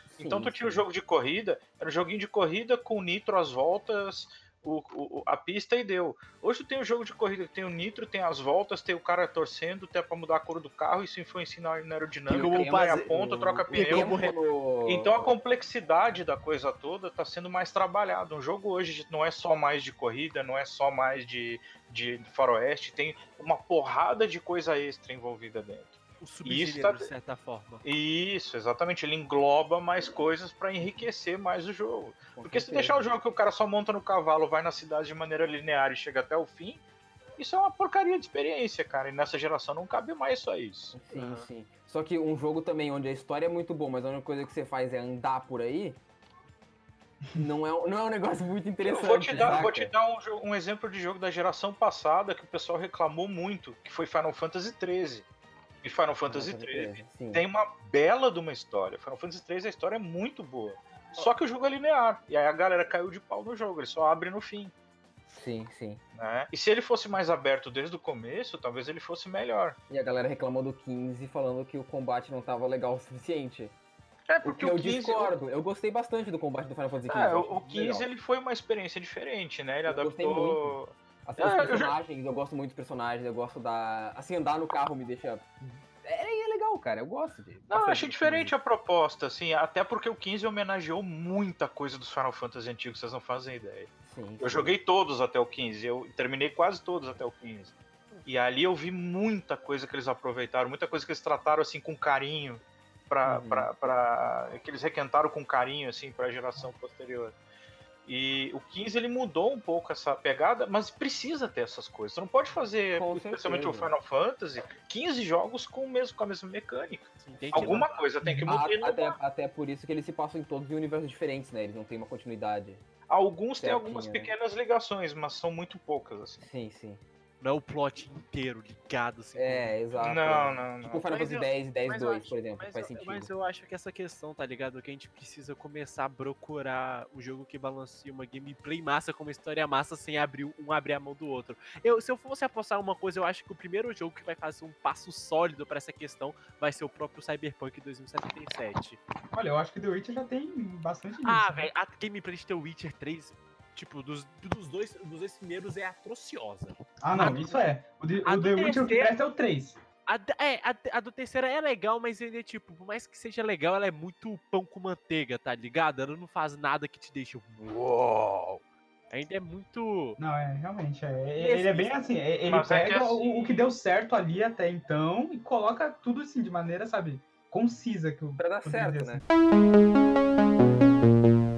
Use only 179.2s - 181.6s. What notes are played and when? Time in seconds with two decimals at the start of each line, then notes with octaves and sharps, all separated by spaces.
179.30 E4
179.52 G#3
179.74 G#3
179.95 C#4
180.16 C#4
180.38 G#3
180.59 B2
180.81 C#4
181.02 A#2
181.24 A#2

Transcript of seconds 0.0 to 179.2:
então Sim, tu tinha o sim. jogo de corrida, era um joguinho de corrida com nitro às voltas, o, o- a pista e deu. Hoje tem o jogo de corrida tem o nitro, tem as voltas, tem o cara torcendo, tem pra mudar a cor do carro, isso influencia na aerodinâmica, Tem como a ponta, troca pneu. Então a complexidade da coisa toda está sendo mais trabalhada. Um jogo hoje não é só mais de corrida, não é só mais de, de faroeste, tem uma porrada de coisa extra envolvida dentro. O Isso subgênero, tá- de certa forma. Isso, exatamente. Ele engloba mais coisas pra enriquecer mais o jogo. Com Porque se certeza. deixar o jogo que o cara só monta no cavalo, vai na cidade de maneira linear e chega até o fim, isso é uma porcaria de experiência, cara. E nessa geração não cabe mais só isso. Sim, Aham. sim. Só que um jogo também onde a história é muito boa, mas a única coisa que você faz é andar por aí, não é, não é um negócio muito Eu interessante. vou te dar, vou te dar um, um exemplo de jogo da geração passada que o pessoal reclamou muito, que foi Final Fantasy XIII. E Final Fantasy XIII tem uma bela de uma história. Final Fantasy XIII a história é muito boa. Só que o jogo é linear. E aí a galera caiu de pau no jogo, ele só abre no fim. Sim, sim. Né? E se ele fosse mais aberto desde o começo, talvez ele fosse melhor. E a galera reclamou do 15 falando que o combate não tava legal o suficiente. É, O que eu discordo. Eu gostei bastante do combate do Final Fantasy XV. É, o, acho o 15 legal. ele foi uma experiência diferente, né? Ele Eu adaptou. Assim, É, os eu já- personagens, eu gosto muito dos personagens, eu gosto da. Assim, andar no carro me deixa. É, é legal, cara. Eu gosto de. Não, eu achei diferente 15. a proposta, assim, até porque o 15 homenageou muita coisa dos Final Fantasy antigos, vocês não fazem ideia. Sim, Eu sim. joguei todos até o 15, eu terminei quase todos até o 15. E ali eu vi muita coisa que eles aproveitaram, muita coisa que eles trataram assim com carinho, pra, Uhum. pra, pra- que eles requentaram com carinho assim para a geração posterior. E o 15 ele mudou um pouco essa pegada, mas precisa ter essas coisas. Você não pode fazer, Com especialmente o certeza. Final Fantasy, 15 jogos com, o mesmo, com a mesma mecânica. Alguma coisa tem que mudar. A- até, até por isso que eles se passam em todos os universos diferentes, né? Eles não têm uma continuidade. Alguns têm algumas né? pequenas ligações, mas são muito poucas, assim. Sim, sim. Não é o plot inteiro ligado, assim. É, exato. Não, não, Tipo não. Final Mas Fantasy eu- 10 e 10 mas eu 2, acho- por exemplo, Mas faz eu, sentido. mas eu acho que essa questão, tá ligado? Que a gente precisa começar a procurar o jogo que balanceia uma gameplay massa com uma história massa sem abrir um abrir a mão do outro. Eu, se eu fosse apostar uma coisa, eu acho que o primeiro jogo que vai fazer um passo sólido pra essa questão vai ser o próprio Cyberpunk 2077. Olha, eu acho que The Witcher já tem bastante. Ah, né? velho, a gameplay de The Witcher 3, tipo, dos, dos, dois, dos dois primeiros é atrociosa. Ah, a não, do- isso é. O, de- a o do The Witcher que presta é o 3. A, é, a, a do terceiro é legal, mas ele é tipo, por mais que seja legal, ela é muito pão com manteiga, tá ligado? Ela não faz nada que te deixe uou. Ainda é muito. Não, é, realmente. É, E ele é esse- bem assim, é- ele Mas é pega que assim- o, o que deu certo ali até então e coloca tudo assim, de maneira, sabe, concisa. Que Pra dar certo, dizer, né?